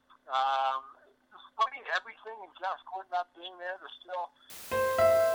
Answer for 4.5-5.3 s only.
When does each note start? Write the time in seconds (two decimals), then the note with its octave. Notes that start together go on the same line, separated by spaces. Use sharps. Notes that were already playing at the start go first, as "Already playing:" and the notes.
4.71 C5
4.98 E5